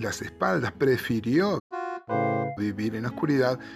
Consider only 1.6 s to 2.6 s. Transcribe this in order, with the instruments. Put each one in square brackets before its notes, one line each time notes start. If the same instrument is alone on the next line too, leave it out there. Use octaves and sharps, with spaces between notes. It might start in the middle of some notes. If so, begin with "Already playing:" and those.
[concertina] F4 F#4
[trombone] A2 [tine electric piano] C#3 B4 [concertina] G4 C5 [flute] F5